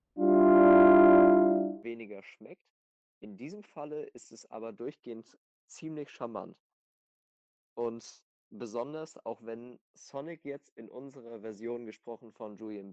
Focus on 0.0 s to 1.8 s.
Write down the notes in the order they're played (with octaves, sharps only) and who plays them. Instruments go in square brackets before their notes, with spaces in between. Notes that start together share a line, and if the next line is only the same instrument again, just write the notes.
[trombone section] G3 D4 E4 F4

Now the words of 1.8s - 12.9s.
weniger schmeckt. In diesem Falle ist es aber durchgehend ziemlich charmant. Und besonders, auch wenn Sonic jetzt in unserer Version gesprochen von Julian